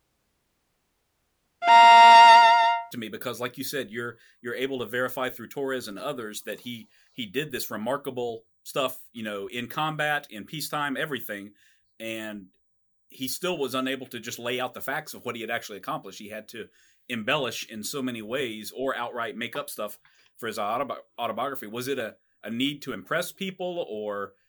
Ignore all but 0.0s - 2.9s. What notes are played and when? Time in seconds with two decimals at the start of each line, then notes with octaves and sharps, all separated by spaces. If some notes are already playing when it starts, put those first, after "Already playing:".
1.65 F5 A#5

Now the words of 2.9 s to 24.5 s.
to me because, like you said, you're you're able to verify through Torres and others that he he did this remarkable stuff, you know, in combat, in peacetime, everything, and he still was unable to just lay out the facts of what he had actually accomplished. He had to embellish in so many ways or outright make up stuff for his autobi- autobiography. Was it a, a need to impress people or